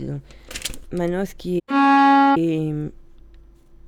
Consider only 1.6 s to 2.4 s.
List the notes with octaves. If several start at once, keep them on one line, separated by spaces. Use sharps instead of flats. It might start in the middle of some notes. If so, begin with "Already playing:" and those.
C#4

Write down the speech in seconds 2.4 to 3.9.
est,